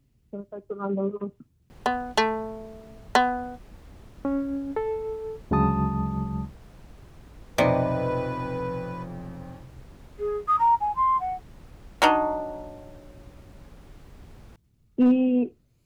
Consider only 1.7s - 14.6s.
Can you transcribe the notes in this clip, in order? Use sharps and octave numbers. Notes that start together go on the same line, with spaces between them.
B3
A3
B3
C#4
A4
D2 C#3 F#3 G#3 A5 D#6
B1 F2 C3 B4 D5 D#5
G#4
D#6
A#5
G#5
C6
F#5
F#3 D4 D#4